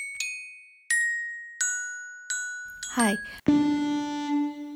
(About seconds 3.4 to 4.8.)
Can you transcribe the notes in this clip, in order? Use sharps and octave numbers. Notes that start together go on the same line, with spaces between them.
D4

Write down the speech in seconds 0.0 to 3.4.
Hi,